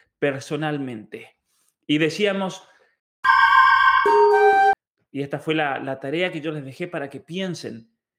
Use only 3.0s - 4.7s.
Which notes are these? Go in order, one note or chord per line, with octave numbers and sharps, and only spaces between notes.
A#5 C6 C#6 G6
G#4 A#5
G5